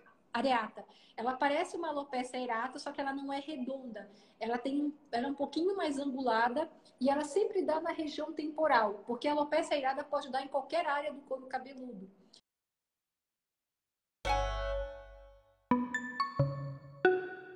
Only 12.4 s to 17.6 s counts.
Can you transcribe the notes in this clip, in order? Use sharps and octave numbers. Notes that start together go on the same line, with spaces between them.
G1 A3 C#5 F#5 G#5 F#6
B3
A6
C#6
C#3
F#4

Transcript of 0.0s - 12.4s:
areata. Ela parece uma alopecia areata, só que ela não é redonda. Ela tem, ela é um pouquinho mais angulada e ela sempre dá na região temporal, porque a alopecia areata pode dar em qualquer área do couro cabeludo.